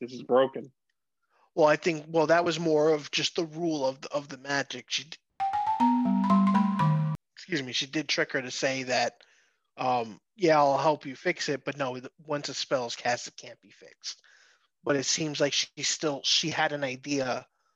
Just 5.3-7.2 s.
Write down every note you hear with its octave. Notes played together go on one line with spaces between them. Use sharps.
G5
G#5
A5
B3 A#5
G3
B5
G3 C6
C6
A3 B5
D#3 B5